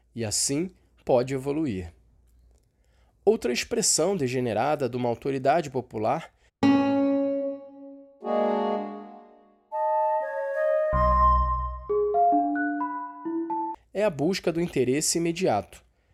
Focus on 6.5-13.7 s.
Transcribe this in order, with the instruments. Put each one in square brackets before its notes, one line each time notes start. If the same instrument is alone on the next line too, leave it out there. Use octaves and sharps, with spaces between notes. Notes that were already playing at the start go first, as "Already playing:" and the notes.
[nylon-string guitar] C#4
[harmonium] G#3 A#3 D4 F#4 G#4
[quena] D#5 [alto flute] A5
[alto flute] C#5
[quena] D#5
[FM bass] B1 [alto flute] C6
[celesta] G#4
F5
D4
F#6
B5
E4
A5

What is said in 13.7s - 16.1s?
é a busca do interesse imediato.